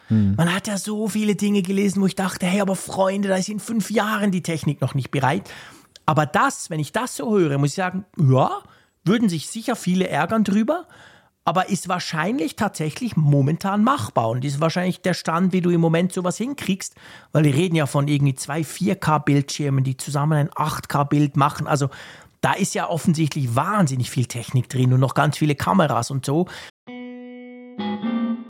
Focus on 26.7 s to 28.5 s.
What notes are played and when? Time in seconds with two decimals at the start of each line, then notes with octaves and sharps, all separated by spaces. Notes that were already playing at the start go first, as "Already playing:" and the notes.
26.88 B3
27.78 G#2 G#3 F#4 B4 G#5
28.02 A3 A#3 C4 D4 G4